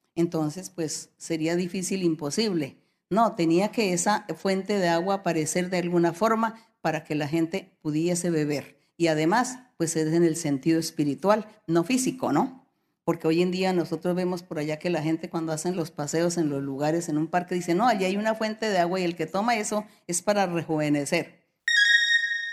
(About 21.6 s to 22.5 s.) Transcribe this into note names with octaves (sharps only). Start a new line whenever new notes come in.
A#6
G#6
A#6